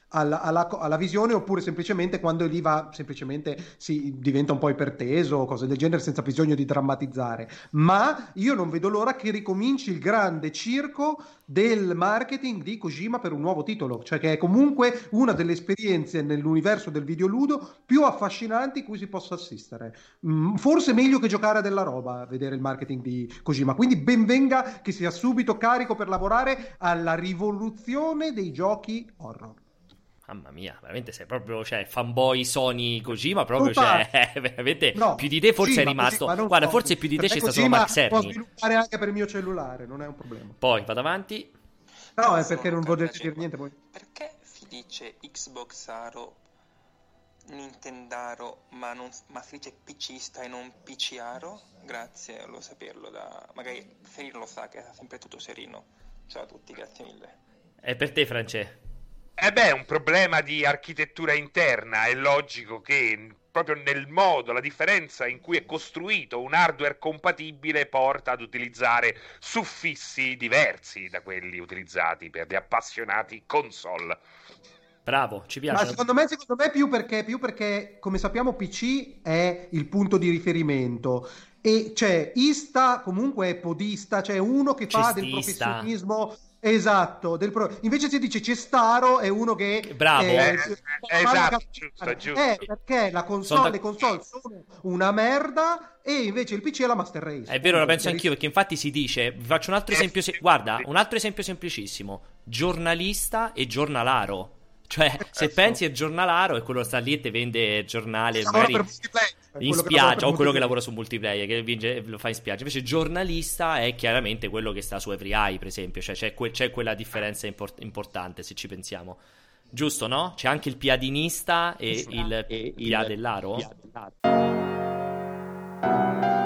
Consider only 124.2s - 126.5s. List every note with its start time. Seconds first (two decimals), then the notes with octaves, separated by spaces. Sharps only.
124.24 F#2 C#3 F#3 A#3 D#5 F5
125.83 C2 B2 G3 B3 E5 F#5
126.22 F5 G5